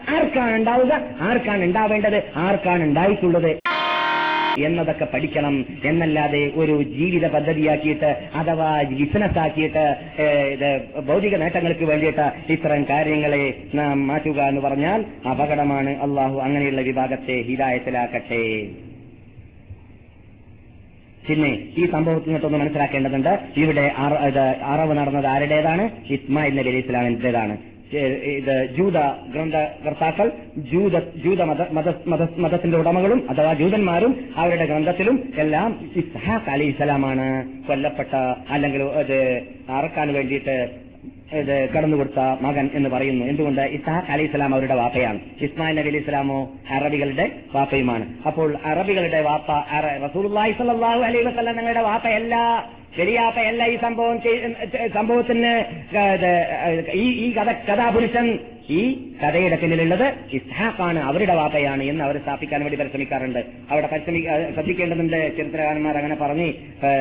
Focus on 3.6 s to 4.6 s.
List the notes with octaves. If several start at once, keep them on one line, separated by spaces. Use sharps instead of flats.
D#4 F4